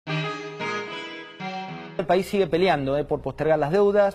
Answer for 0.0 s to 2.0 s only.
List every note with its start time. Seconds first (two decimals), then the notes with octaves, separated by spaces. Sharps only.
0.07 D#3 D4 G4
0.24 G#4
0.59 A#2 G#3 A#4
0.87 E4 B4
1.40 F#3
1.68 E2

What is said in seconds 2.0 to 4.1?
el país sigue peleando ¿eh? por postergar las deudas,